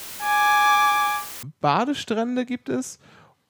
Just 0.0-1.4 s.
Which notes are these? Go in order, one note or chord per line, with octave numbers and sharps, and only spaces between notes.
G#5 D6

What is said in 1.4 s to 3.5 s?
Badestrände gibt es.